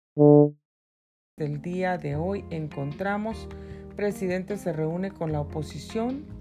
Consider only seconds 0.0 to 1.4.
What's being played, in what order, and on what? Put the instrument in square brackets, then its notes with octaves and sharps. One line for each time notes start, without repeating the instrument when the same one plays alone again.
[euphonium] D3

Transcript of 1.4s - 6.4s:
del día de hoy encontramos, presidente se reúne con la oposición